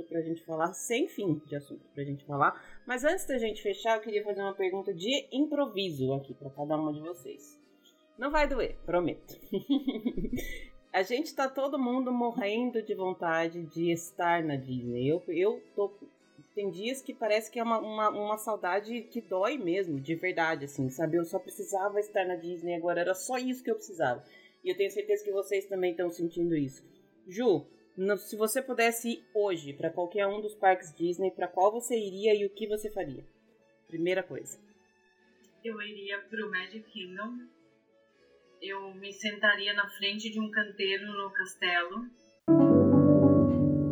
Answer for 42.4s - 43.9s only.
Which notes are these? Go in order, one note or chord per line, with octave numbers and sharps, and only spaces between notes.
D3 E4
C#4
G2 B3
B3
D3 C#4
D4
G2
C#4
E2
D3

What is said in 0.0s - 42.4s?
pra gente falar, sem fim de assunto pra gente falar. Mas antes da gente fechar, eu queria fazer uma pergunta de improviso aqui para cada uma de vocês. Não vai doer, prometo. a gente tá todo mundo morrendo de vontade de estar na Disney. Eu, eu tô. Tem dias que parece que é uma, uma, uma, saudade que dói mesmo, de verdade, assim, sabe? Eu só precisava estar na Disney agora, era só isso que eu precisava. E eu tenho certeza que vocês também estão sentindo isso. Ju, se você pudesse ir hoje para qualquer um dos parques Disney, para qual você iria e o que você faria? Primeira coisa. Eu iria pro Magic Kingdom eu me sentaria na frente de um canteiro no castelo